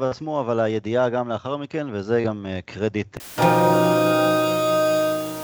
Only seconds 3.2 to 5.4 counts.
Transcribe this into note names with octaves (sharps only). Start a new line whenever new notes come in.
B2 F3 A#3 C#4 D#4 G5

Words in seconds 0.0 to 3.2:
עצמו, אבל הידיעה גם לאחר מכן, וזה גם אה, קרדיט